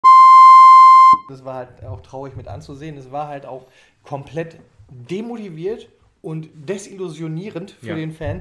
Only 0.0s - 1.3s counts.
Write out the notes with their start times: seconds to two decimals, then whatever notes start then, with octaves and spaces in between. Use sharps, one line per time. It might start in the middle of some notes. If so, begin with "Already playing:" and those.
0.04 C6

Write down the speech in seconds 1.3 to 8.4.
Das war halt auch traurig mit anzusehen. Es war halt auch komplett demotiviert und desillusionierend für ja, den Fan.